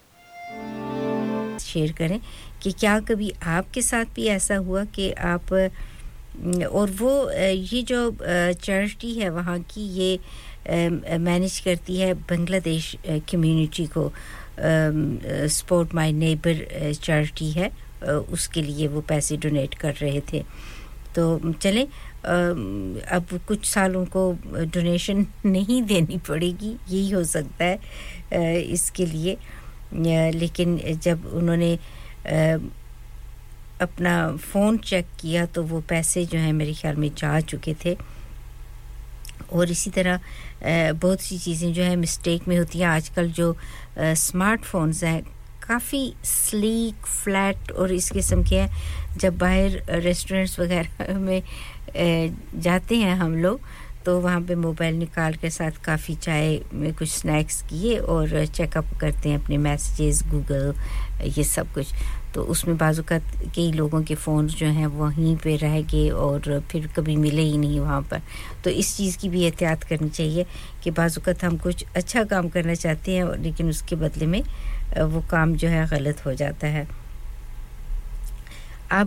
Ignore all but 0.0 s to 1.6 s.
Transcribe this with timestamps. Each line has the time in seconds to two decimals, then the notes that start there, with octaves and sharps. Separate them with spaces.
0.14 F5
0.50 C2 C3 A3 D4
0.86 D5
1.21 C5